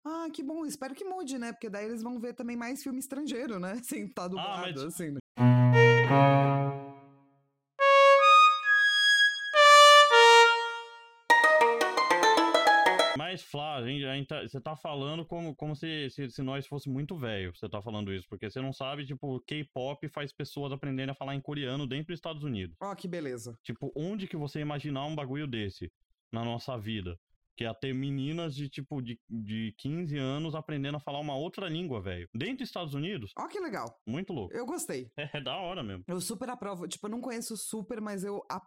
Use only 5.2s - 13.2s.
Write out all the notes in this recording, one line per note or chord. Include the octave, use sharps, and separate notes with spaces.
B2
A#4
C#3
C#5
D#6
G#6
D5
A#4
A#5
D#5
A#3
F#4
C6
F3
A4
E4
E5
G#5
F#3
E5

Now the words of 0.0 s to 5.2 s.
Ah, que bom. Espero que mude, né? Porque daí eles vão ver também mais filme estrangeiro, né? Sem estar dublado, Ah, mas, assim. né?